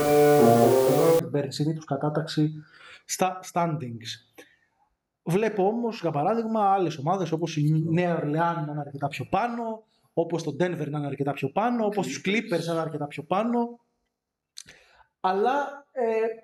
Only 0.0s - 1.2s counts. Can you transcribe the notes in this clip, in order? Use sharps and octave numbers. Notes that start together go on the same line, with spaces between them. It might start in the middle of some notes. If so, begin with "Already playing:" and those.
Already playing: D3
A#2
A#2
C3
D3
E3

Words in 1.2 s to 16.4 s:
την περσινή τους κατάταξη στα standings. Βλέπω όμως, για παράδειγμα, άλλες ομάδες όπως η Νέα Ορλεάν να είναι αρκετά πιο πάνω, όπως το Denver να είναι αρκετά πιο πάνω, όπως τους Clippers να είναι αρκετά πιο πάνω. Αλλά ε,